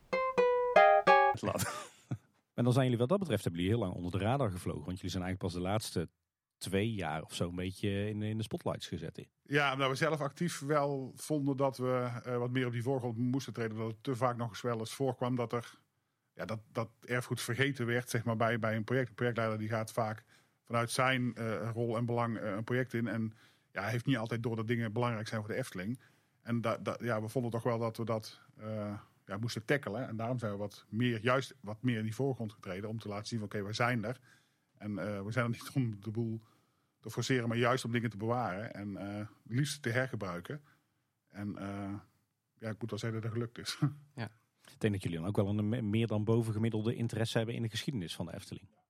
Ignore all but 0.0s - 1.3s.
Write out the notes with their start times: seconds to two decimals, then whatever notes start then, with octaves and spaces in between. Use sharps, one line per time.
0.13 C5
0.38 B4
0.76 G#4 D#5 F5 G5
1.07 G4 C#5 G#5